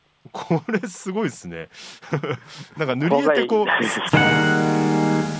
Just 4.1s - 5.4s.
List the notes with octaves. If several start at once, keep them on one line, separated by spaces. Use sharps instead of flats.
D#3 G3 G#3 A#3 E4 F#5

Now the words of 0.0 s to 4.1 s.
これすごいですね。なんか塗り絵ってこう、